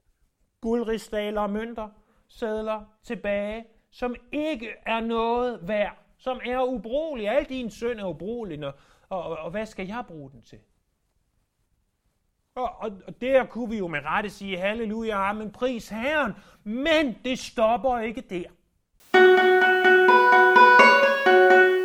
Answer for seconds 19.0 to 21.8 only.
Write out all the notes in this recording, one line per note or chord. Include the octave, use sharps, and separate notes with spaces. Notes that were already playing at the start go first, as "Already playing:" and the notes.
F#4
F#4
F#4
F#4
B4
F#4
B4
C#5
C#5
F#4
F#4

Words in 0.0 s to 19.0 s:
guldristaler og mønter, sædler tilbage, som ikke er noget værd, som er ubrugelige. Al din søn er ubrugelig, og, og, og hvad skal jeg bruge den til? Og, og, og der kunne vi jo med rette sige, halleluja, men pris Herren. Men det stopper ikke der.